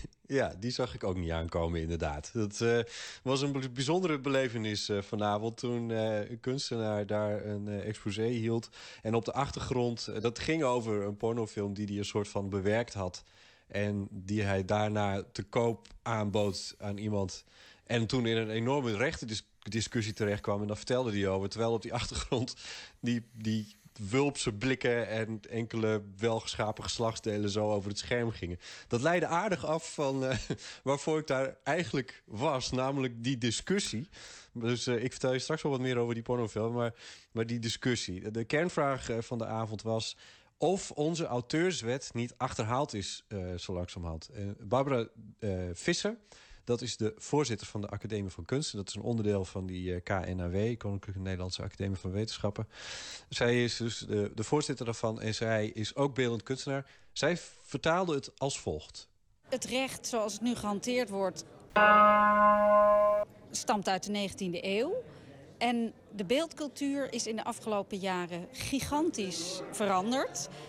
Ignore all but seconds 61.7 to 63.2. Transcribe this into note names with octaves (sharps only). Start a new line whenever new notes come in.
G#3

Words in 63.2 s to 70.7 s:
stamt uit de 19e eeuw. En de beeldcultuur is in de afgelopen jaren gigantisch veranderd.